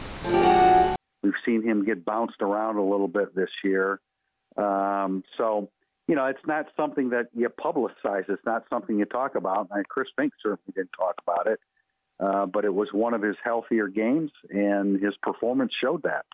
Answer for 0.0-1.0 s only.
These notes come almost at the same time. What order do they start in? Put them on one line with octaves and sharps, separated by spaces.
F3 D4 G4 G#3 F#4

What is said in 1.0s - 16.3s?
We've seen him get bounced around a little bit this year. Um, so, you know, it's not something that you publicize. It's not something you talk about. And Chris Finke certainly didn't talk about it. Uh, but it was one of his healthier games, and his performance showed that.